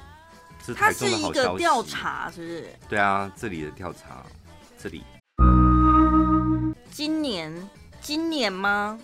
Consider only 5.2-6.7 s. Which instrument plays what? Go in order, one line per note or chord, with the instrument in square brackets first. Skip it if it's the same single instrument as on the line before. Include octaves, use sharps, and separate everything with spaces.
[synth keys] B1 [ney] D#4 [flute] D#6